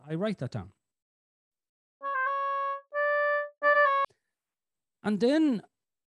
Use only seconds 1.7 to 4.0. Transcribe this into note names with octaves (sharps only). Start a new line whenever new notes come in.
C#5
C5
C#5
D5
D5
D5
C#5